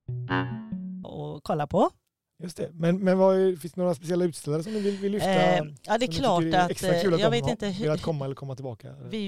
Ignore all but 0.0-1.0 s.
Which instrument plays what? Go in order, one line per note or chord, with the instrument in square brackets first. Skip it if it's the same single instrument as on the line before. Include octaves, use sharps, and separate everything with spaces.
[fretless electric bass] B2
[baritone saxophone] F#2 [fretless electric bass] B2
[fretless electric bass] A3
F#3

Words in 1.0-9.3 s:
och kolla på. Just det. Men, men vad finns det några speciella utställare som ni vill, vill lyfta? Eh, ja, det är klart är att, eh, att jag vet inte hur- komma eller komma tillbaka. Vi